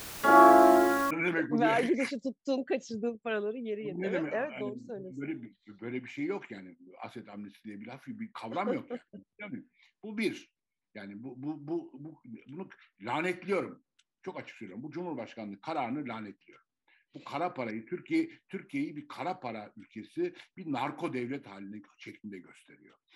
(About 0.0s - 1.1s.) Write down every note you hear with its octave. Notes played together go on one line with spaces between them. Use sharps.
A3 C#4 E4 F4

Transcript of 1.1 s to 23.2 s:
Ne demek bu? Vergi dışı tuttuğun, kaçırdığın paraları geri yerine. Evet, demek? evet yani, doğru söylüyorsun. Böyle bir, böyle bir şey yok yani. Asset Amnesty diye bir laf, bir kavram yok yani. bu bir. Yani bu, bu, bu, bu bunu lanetliyorum. Çok açık söylüyorum. Bu Cumhurbaşkanlığı kararını lanetliyorum. Bu kara parayı Türkiye Türkiye'yi bir kara para ülkesi, bir narko devlet haline şeklinde gösteriyor.